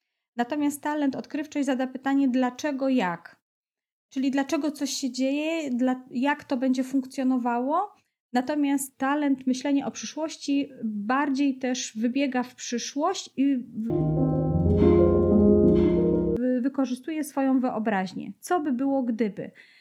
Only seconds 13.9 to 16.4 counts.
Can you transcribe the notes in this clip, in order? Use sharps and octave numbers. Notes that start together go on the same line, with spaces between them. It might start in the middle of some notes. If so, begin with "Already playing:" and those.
Already playing: D#3 F4
F4
C4
C4
F2
G#3
F4
C5
G#3
G#3
F4
F3
D#4
A#4
A#4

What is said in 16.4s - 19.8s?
wykorzystuje swoją wyobraźnię. Co by było gdyby?